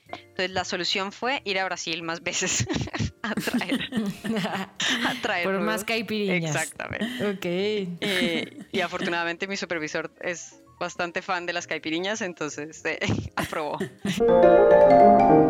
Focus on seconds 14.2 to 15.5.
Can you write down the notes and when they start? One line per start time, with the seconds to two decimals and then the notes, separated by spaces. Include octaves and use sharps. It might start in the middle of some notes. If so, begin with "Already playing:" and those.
Already playing: A#3
14.28 F3 C5
14.42 F4 D5
14.58 G#4
14.71 F3 D5
14.81 D5
14.86 C3 F5
15.00 G#3 F5
15.14 C3
15.20 G5
15.29 D#3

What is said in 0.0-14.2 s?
Entonces la solución fue ir a Brasil más veces a traer, a traer por más caipiriñas. Exactamente. Ok. Eh, y afortunadamente mi supervisor es bastante fan de las caipiriñas, entonces eh, aprobó.